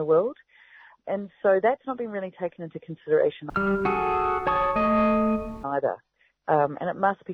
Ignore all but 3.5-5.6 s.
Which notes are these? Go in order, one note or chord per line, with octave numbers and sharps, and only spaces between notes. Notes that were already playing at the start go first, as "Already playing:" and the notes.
G3 F6
F#4 G#4 A4
C#5 A5 C#6 D#6
A3 D#5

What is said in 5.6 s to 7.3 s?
either. Um, and it must be